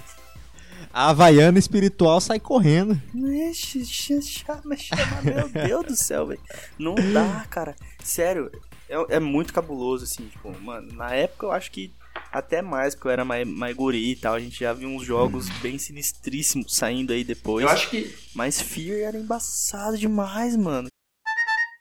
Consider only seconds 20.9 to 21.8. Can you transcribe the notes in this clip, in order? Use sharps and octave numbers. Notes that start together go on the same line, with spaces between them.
A5
A#5
A5
A#5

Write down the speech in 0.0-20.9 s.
A Havaiana espiritual sai correndo. Chama, chama, meu Deus do céu, velho. Não dá, cara. Sério, é, é muito cabuloso, assim, tipo, mano, na época eu acho que até mais, porque eu era mais, mais guri e tal, a gente já viu uns jogos bem sinistríssimos saindo aí depois. Eu acho que Mas Fear era embaçado demais, mano.